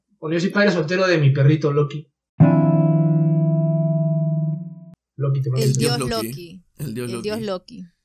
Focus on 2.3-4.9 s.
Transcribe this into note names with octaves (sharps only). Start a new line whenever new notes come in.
D#3 F3 C4 D4 E4 G#5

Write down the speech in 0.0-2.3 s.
Bueno, yo soy padre soltero de mi perrito Loki.